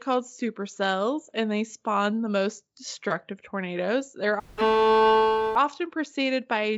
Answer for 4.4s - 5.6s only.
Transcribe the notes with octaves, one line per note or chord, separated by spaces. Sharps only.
A3